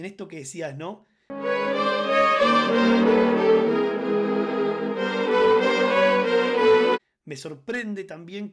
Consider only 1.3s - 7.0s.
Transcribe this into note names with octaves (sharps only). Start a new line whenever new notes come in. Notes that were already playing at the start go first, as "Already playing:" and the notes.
Already playing: D#3 G#3 C#4
B4 C#5
C5 D5
C#5 D#5
D#3 G3 A#3 C#4 C5 D5
A#4 C5
A4 B4
G4 A4
E3 G#3 C4 G#4 A#4
G#4 A#4
G3 B3 D4 A#4 C5
A4 B4
A#4 C5
B4 C#5
F#3 B3 D4 A#4 C5
A4 B4